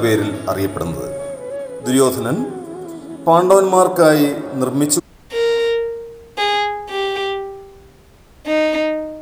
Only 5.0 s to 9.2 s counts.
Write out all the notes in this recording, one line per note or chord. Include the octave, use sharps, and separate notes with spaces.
A#4
G#4
G4
D#4